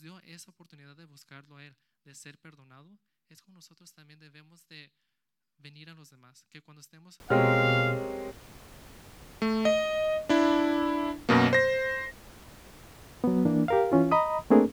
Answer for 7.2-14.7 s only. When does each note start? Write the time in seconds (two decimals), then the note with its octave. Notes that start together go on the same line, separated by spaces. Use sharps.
7.30 B2 G#3 C4 G4 A#4 C#5 F5 F6
9.42 A3
9.65 D#5
10.29 D4 E4
11.29 F#2 B2 A#3
11.53 C5 A#6
13.24 F#3 B3
13.45 E3 A#3 D4
13.68 G4 A#4 F5
13.92 E3 C#4 F4
14.11 D#5 A#5 B5 D#6
14.50 A3 A#3 C4 D4 G#4 A#4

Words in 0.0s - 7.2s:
dio esa oportunidad de buscarlo a Él, de ser perdonado, es como nosotros también debemos de venir a los demás. Que cuando estemos